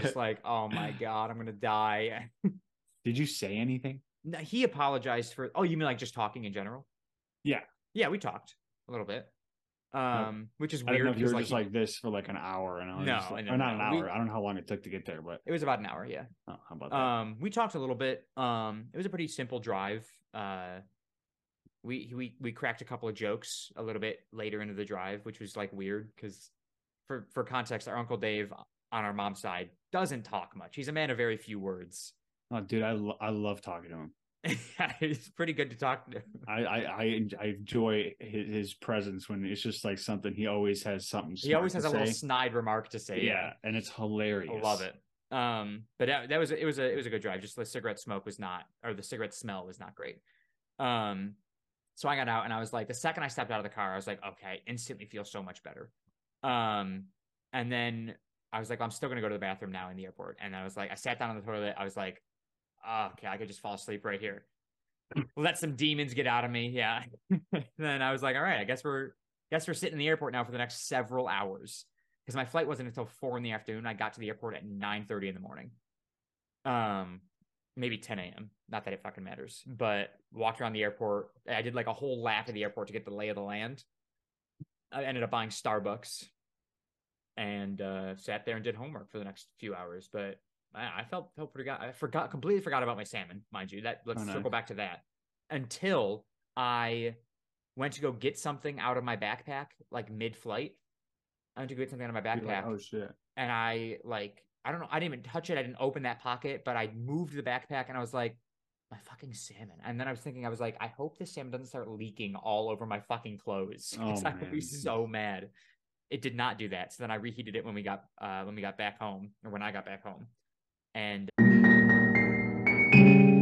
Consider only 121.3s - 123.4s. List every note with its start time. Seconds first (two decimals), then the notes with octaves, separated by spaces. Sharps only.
121.38 A#2 G3 A#6
121.64 A#6
121.89 A#6
122.15 C7
122.67 C#7
122.92 C#3 G3 D#7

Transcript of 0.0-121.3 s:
just like, oh my God, I'm gonna die. Did you say anything? No, he apologized for oh, you mean like just talking in general? Yeah. Yeah, we talked a little bit. Um, which is I weird know if you because were like, just like this for like an hour, and I was No, just like- no, or not an hour. We- I don't know how long it took to get there, but it was about an hour, yeah. oh, how about that? Um, we talked a little bit. Um, it was a pretty simple drive. Uh, we we we cracked a couple of jokes a little bit later into the drive, which was like weird because, for for context, our uncle Dave on our mom's side doesn't talk much. He's a man of very few words. oh, dude, I lo- I love talking to him. He's pretty good to talk to. I I I, enjoy his, his presence when it's just like something. He always has something. He always has a little snide remark to say. yeah, and it's hilarious. I love it. Um, but that, that was it was a it was a good drive. Just the cigarette smoke was not, or the cigarette smell was not great. Um, so I got out and I was like, the second I stepped out of the car, I was like, okay, instantly feel so much better. Um, and then I was like, I'm still gonna go to the bathroom now in the airport. And I was like, I sat down on the toilet. I was like, oh, okay, I could just fall asleep right here. Let some demons get out of me. Yeah. then I was like, all right, I guess we're guess we're sitting in the airport now for the next several hours because my flight wasn't until four in the afternoon. I got to the airport at nine thirty in the morning. Um, maybe ten a.m. Not that it fucking matters, but walked around the airport. I did like a whole lap of the airport to get the lay of the land. I ended up buying Starbucks and uh, sat there and did homework for the next few hours. But I, I felt felt pretty good. I forgot completely forgot about my salmon, mind you. That let's Oh, circle back to that until I went to go get something out of my backpack, like mid flight. I went to go get something out of my You're like, backpack oh shit! and I like I don't know, I didn't even touch it. I didn't open that pocket, but I moved the backpack and I was like, my fucking salmon. And then I was thinking, I was like, I hope this salmon doesn't start leaking all over my fucking clothes. Oh, I would be so mad. It did not do that. So then I reheated it when we got uh when we got back home or when I got back home. And